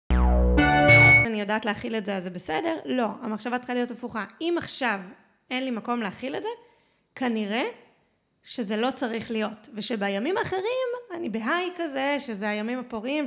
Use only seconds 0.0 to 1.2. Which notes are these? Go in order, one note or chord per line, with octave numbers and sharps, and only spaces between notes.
B1
D2 D4 F#5
A#2 C#7